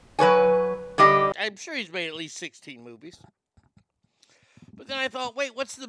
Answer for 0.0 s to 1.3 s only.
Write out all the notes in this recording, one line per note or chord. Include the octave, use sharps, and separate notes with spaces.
F#3 B4 C#5 G#5
D3 G3 G4 D#5